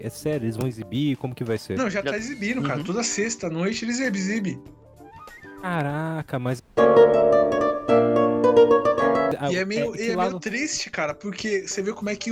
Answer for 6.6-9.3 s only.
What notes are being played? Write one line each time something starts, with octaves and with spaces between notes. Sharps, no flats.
D2 D3 A#3 C#4 C#5
A#4
E5
D5
C#5
D5
A#2 A#3 D4 E5
C#5
B4
A#4
C#5
D5
C#3 E3 A#3 C#4 C#5
E5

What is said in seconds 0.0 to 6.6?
É sério, eles vão exibir? Como que vai ser? Não, já tá Já- exibindo, cara. Uhum. Toda sexta noite eles exibem. Caraca, mas.